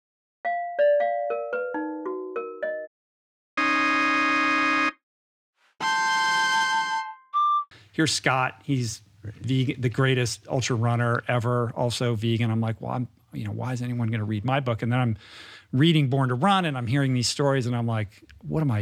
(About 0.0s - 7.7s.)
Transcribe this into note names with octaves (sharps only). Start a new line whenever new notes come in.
F5
D5
F5
A#4
B4
D#4
F#4
A#4
D#5
C#4 D#4 C6 D#6
A5 C6 G6
D6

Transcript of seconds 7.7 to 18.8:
Here's Scott. He's vegan, the greatest ultra runner ever, also vegan. I'm like, well, I'm, you know, why is anyone going to read my book? And then I'm reading Born to Run and I'm hearing these stories and I'm like, what am I